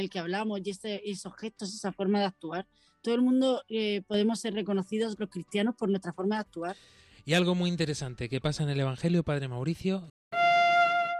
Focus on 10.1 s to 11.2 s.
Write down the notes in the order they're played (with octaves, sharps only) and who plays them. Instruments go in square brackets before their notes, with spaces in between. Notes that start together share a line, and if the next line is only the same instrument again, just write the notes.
[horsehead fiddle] F5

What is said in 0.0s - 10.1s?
el que hablamos y ese, esos gestos, esa forma de actuar. Todo el mundo eh, podemos ser reconocidos los cristianos por nuestra forma de actuar. Y algo muy interesante que pasa en el Evangelio, Padre Mauricio,